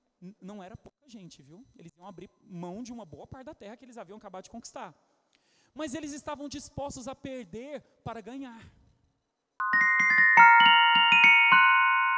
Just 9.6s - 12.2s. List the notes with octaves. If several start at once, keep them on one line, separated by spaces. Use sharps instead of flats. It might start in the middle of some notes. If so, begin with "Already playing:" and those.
Already playing: C6 D#6 F#6
A#6
C7
C7
A6
A#6
A#5 F6 C#7
F#7
F7
F7
D#7
C#7
C6 F#6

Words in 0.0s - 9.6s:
não era pouca gente, viu? Eles iam abrir mão de uma boa parte da terra que eles haviam acabado de conquistar mas eles estavam dispostos a perder para ganhar.